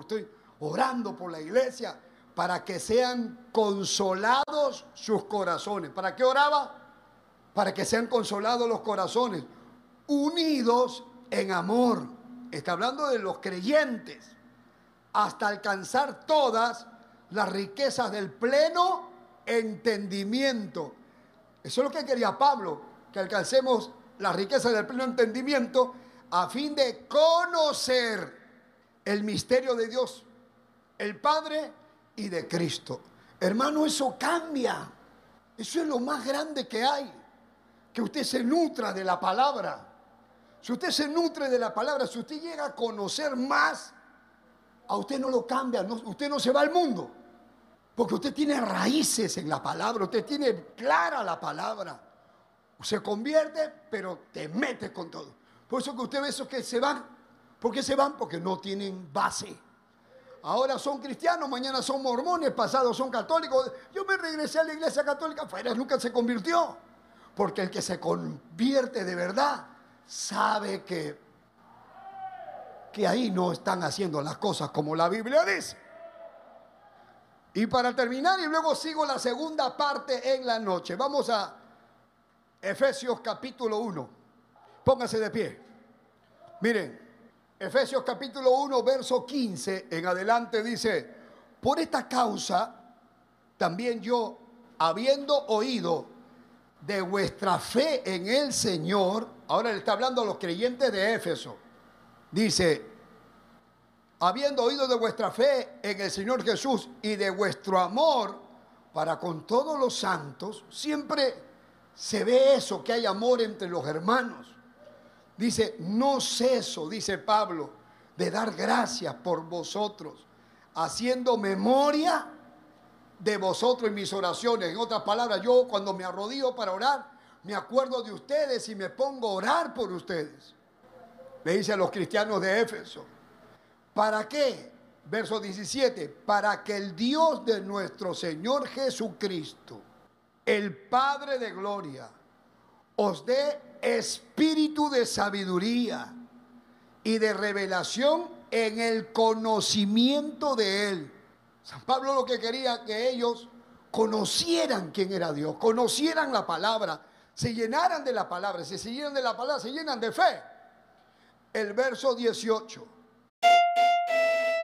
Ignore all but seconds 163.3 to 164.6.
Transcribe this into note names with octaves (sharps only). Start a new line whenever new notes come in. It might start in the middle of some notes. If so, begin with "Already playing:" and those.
F5
F5
E5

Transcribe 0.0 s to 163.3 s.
Estoy orando por la iglesia para que sean consolados sus corazones. ¿Para qué oraba? Para que sean consolados los corazones, unidos en amor. Está hablando de los creyentes, hasta alcanzar todas las riquezas del pleno entendimiento. Eso es lo que quería Pablo, que alcancemos las riquezas del pleno entendimiento a fin de conocer el misterio de Dios, el Padre y de Cristo. Hermano, eso cambia. Eso es lo más grande que hay que usted se nutra de la palabra. Si usted se nutre de la palabra, si usted llega a conocer más, a usted no lo cambia, usted no se va al mundo. Porque usted tiene raíces en la palabra, usted tiene clara la palabra. Se convierte, pero te mete con todo. Por eso que usted ve esos que se van. ¿Por qué se van? Porque no tienen base. Ahora son cristianos, mañana son mormones, pasados son católicos. Yo me regresé a la iglesia católica, fuera nunca se convirtió. Porque el que se convierte de verdad sabe que, que ahí no están haciendo las cosas como la Biblia dice. Y para terminar, y luego sigo la segunda parte en la noche. Vamos a Efesios capítulo 1. Póngase de pie. Miren, Efesios capítulo 1, verso 15 en adelante dice, por esta causa también yo, habiendo oído de vuestra fe en el Señor, ahora le está hablando a los creyentes de Éfeso, dice, habiendo oído de vuestra fe en el Señor Jesús y de vuestro amor para con todos los santos, siempre se ve eso, que hay amor entre los hermanos. Dice, no ceso, dice Pablo, de dar gracias por vosotros, haciendo memoria de vosotros en mis oraciones. En otras palabras, yo cuando me arrodillo para orar, me acuerdo de ustedes y me pongo a orar por ustedes. Le dice a los cristianos de Éfeso. ¿Para qué? Verso 17, para que el Dios de nuestro Señor Jesucristo, el Padre de Gloria, os dé espíritu de sabiduría y de revelación en el conocimiento de Él. San Pablo lo que quería que ellos conocieran quién era Dios, conocieran la palabra, se llenaran de la palabra, se llenan de la palabra, se llenan de fe. El verso 18